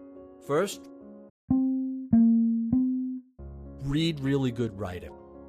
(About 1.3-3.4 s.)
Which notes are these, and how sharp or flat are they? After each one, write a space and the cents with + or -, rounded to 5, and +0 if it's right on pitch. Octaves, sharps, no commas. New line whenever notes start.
C4 +5
A#3 -30
C4 -35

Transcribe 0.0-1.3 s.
First,